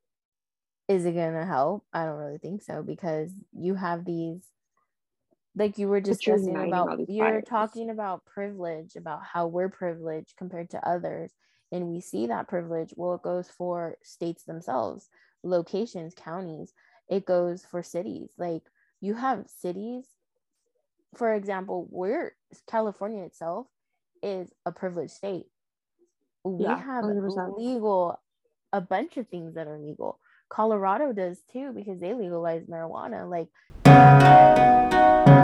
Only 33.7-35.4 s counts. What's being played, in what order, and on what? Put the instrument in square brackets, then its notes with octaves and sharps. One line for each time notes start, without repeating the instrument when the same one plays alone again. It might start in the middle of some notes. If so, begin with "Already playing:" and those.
[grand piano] C#3 [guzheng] B3
[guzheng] D#4 F#4
B3
D#4 F#4
[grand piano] C#3 [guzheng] B3